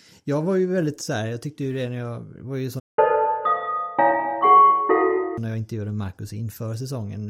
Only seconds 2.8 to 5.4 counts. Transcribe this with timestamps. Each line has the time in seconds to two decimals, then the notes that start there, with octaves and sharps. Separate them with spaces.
2.98 A4 B4 C5 D5 D#5 A5
3.45 F5 D#6
3.99 E4 C#5 E5 F5 G#5 A#5
4.41 G#4 F#5 C#6 D6
4.89 E4 F#4 A4 F5 F#5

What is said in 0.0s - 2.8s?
Jag var ju väldigt så här, jag tyckte ju det när jag, var ju så